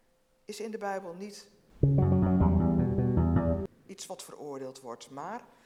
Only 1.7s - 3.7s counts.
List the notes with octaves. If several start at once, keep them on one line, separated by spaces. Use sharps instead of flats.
C#3
F#2 F#3
F#3
F#2 F#3
E2 G3
E2
B2
B2
E2
E2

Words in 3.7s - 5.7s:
iets wat veroordeeld wordt, maar